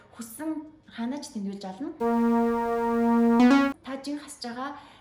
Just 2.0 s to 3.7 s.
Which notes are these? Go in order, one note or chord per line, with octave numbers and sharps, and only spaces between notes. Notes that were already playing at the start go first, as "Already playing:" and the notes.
Already playing: A#3
B3
C#4